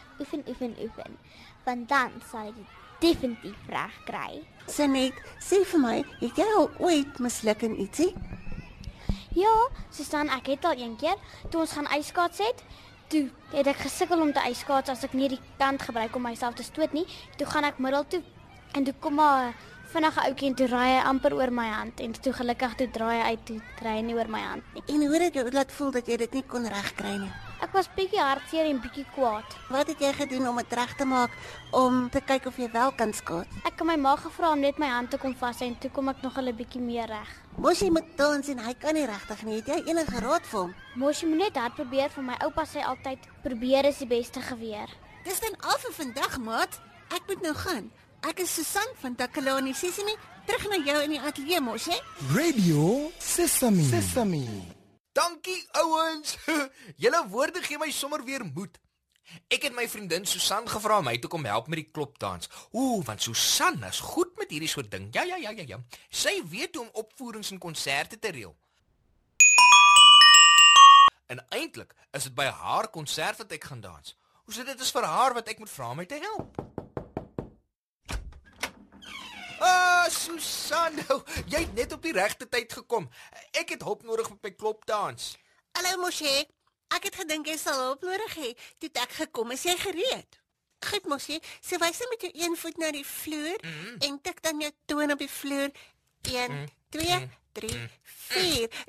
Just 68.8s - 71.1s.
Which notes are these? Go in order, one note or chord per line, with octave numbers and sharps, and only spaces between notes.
D#7
B5
D6
F#7
A#6
F7
F7
C#6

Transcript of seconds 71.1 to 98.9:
En eintlik is dit by haar konsert wat ek gaan dans. Hoe sê dit is vir haar wat ek moet vra om my te help? Ah, Susan, nou, jy het net op die regte tyd gekom. Ek het hulp nodig met my klopdans. Hallo Moshe. Ek het gedink jy sal hulp nodig hê. Toe ek gekom, is jy gereed? Goed Moshe, so wys net met jou een voet na die vloer mm -hmm. en tik dan jou toon op die vloer. 1 2 3 4.